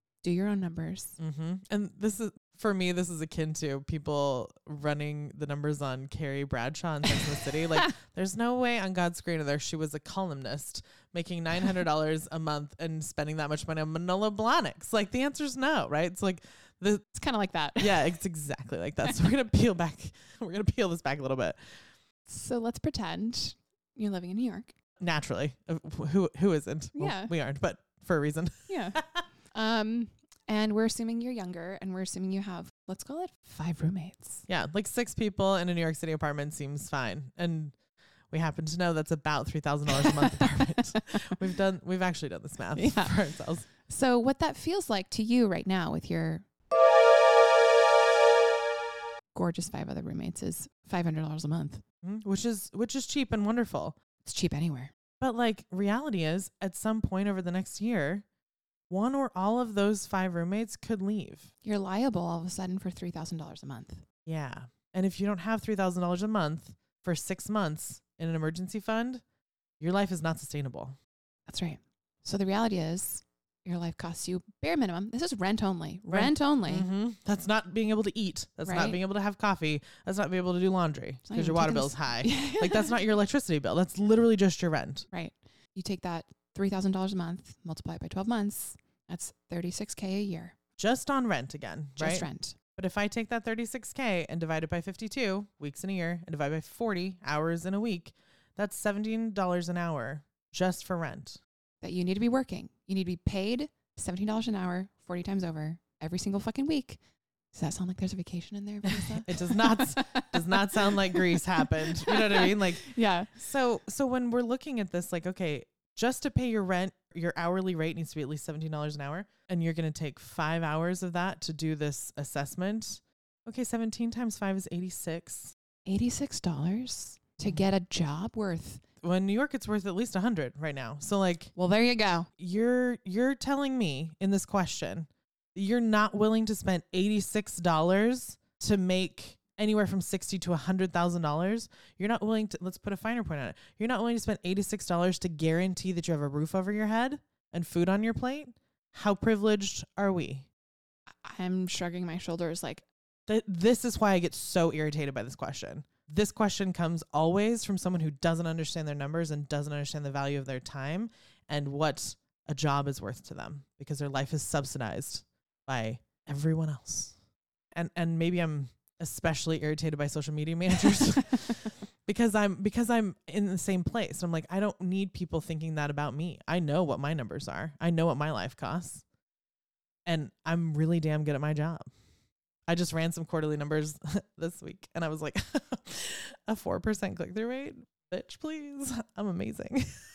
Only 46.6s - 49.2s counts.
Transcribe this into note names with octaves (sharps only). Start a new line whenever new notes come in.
A#4 C5 D5 E5 G#5 D6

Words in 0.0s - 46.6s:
do your own numbers. Mm-hmm. And this is for me. This is akin to people running the numbers on Carrie Bradshaw in Sex and the City. Like, there's no way on God's green there she was a columnist making nine hundred dollars a month and spending that much money on Manolo Blahniks. Like, the answer's no, right? It's like the It's kind of like that. yeah, it's exactly like that. So we're gonna peel back. We're gonna peel this back a little bit. So let's pretend you're living in New York. Naturally. Uh, Who who isn't? Well, Yeah. we aren't, but for a reason. Yeah. um, and we're assuming you're younger, and we're assuming you have let's call it five roommates. Yeah, like six people in a New York City apartment seems fine. And we happen to know that's about three thousand dollars a month apartment. We've done we've actually done this math Yeah. for ourselves. So what that feels like to you right now with your